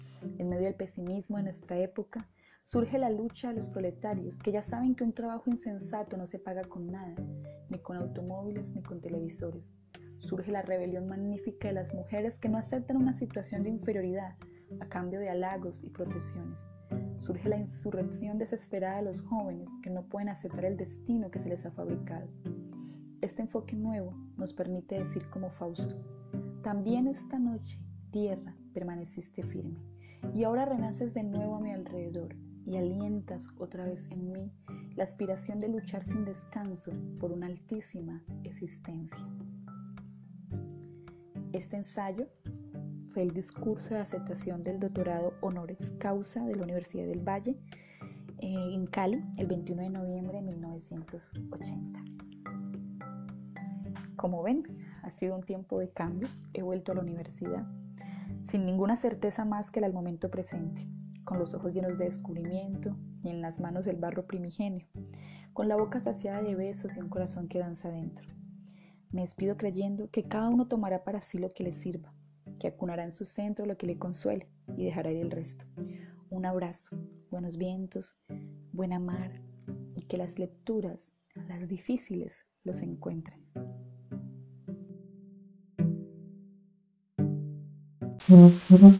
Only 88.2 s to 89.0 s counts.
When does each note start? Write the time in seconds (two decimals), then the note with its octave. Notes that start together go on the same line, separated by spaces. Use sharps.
88.29 F#3
88.35 F3
88.70 F#3
88.80 G3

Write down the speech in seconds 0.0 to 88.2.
En medio del pesimismo de nuestra época, surge la lucha de los proletarios, que ya saben que un trabajo insensato no se paga con nada, ni con automóviles ni con televisores. Surge la rebelión magnífica de las mujeres que no aceptan una situación de inferioridad a cambio de halagos y protecciones. Surge la insurrección desesperada de los jóvenes que no pueden aceptar el destino que se les ha fabricado. Este enfoque nuevo nos permite decir como Fausto, también esta noche, tierra, permaneciste firme, y ahora renaces de nuevo a mi alrededor y alientas otra vez en mí la aspiración de luchar sin descanso por una altísima existencia. Este ensayo fue el discurso de aceptación del doctorado honoris causa de la Universidad del Valle eh, en Cali el 21 de noviembre de 1980. Como ven, ha sido un tiempo de cambios. He vuelto a la universidad sin ninguna certeza más que la del momento presente, con los ojos llenos de descubrimiento y en las manos el barro primigenio, con la boca saciada de besos y un corazón que danza adentro. Me despido creyendo que cada uno tomará para sí lo que le sirva, que acunará en su centro lo que le consuele y dejará ir el resto. Un abrazo, buenos vientos, buena mar y que las lecturas, las difíciles, los encuentren.